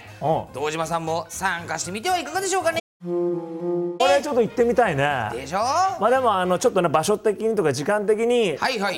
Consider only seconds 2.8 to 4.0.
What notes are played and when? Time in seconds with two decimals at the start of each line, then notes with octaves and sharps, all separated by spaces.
3.02 F3
3.31 E3
3.60 F3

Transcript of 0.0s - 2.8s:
うん堂島さんも参加してみてはいかがでしょうかね。